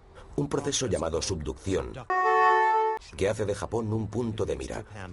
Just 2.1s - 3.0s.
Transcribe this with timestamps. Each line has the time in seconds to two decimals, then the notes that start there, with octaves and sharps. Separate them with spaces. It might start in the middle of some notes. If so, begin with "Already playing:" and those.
Already playing: F#4
2.24 A4